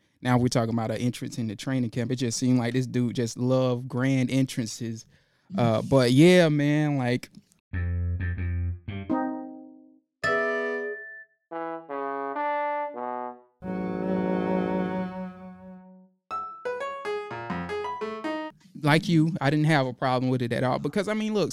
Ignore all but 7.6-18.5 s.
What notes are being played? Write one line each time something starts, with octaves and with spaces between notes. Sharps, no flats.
F2
F2
F2
G2
C4 D#4
B3 G#4 D5 E5 A6
E3
C#3
D4
B2
A1 F#3
E6
B4
C#5
G#4
A#2
F2
G#4
B5
A3
D#4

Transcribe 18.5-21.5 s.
like you, I didn't have a problem with it at all because I mean, look,